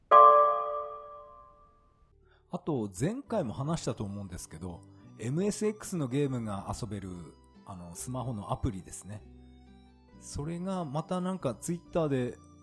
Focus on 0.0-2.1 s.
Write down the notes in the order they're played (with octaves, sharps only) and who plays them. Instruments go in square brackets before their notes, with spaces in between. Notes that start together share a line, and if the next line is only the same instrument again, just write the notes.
[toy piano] A4 D5 F5 G5 C6 D6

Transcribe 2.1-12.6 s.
あと、前回も話したと思うんですけど、MSX のゲームが遊べる、あの、スマホのアプリですね。それがまたなんかツイッターで、